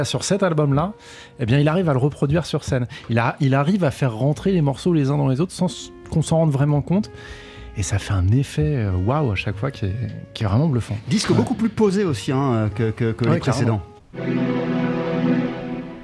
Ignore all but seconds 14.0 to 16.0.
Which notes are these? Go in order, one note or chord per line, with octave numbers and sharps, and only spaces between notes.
C3 E3 F#3 B3